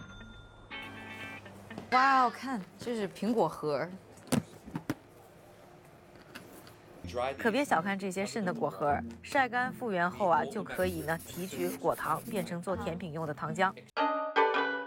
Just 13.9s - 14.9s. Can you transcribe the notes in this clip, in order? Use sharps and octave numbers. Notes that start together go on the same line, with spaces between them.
C#4 D4 D#5
G4 A4 B4 D5
C#3 F#4 B4